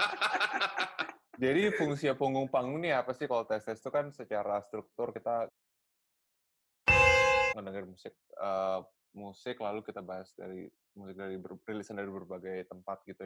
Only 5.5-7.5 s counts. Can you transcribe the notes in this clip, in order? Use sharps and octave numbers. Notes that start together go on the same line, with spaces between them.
B4 C5 G#5 E7